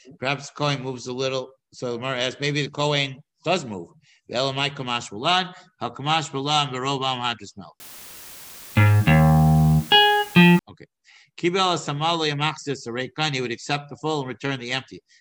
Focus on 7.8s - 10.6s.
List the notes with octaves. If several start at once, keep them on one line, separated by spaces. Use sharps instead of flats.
G#2
D#2
G#4
F3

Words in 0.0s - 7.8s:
Perhaps the Kohen moves a little. So the Gemara asks, maybe the Kohen does move. Elamai Kamash Bulan, How Kamash Bulan, Berobam Hadrismel.